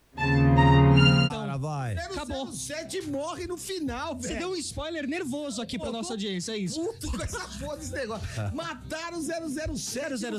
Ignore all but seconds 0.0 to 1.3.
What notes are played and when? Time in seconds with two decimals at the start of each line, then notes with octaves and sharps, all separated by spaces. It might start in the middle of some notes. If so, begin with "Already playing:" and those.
0.17 D#2 C#3 F3 C4 A5
0.57 A#5
0.96 F6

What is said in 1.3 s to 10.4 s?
Cara, vai. Acabou. 007 morre no final, velho. Você deu um spoiler nervoso aqui pra Pô, nossa tô audiência, é isso? Puto com essa porra desse negócio. Mataram o 007.